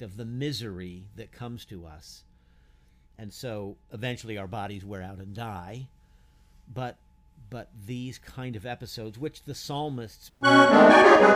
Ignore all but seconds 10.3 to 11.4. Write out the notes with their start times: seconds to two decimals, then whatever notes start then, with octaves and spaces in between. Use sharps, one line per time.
10.43 B2 C#4 C#6 F#6
10.70 D#3 G#3 A3 B3 C4 D4
10.89 D#4 F#4 D5 G5 G#5 C#6
11.03 D#4 F4 G4 G#4 C#5
11.20 G3 G#3 C4 G#4 B4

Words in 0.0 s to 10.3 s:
of the misery that comes to us. And so eventually our bodies wear out and die. But but these kind of episodes, which the psalmists